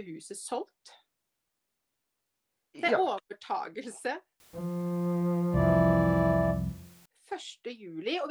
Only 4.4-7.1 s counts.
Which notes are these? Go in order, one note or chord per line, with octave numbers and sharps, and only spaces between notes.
F3
C2 F2 E3 E4 D5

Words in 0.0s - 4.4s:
huset solgt. Til ja. overtagelse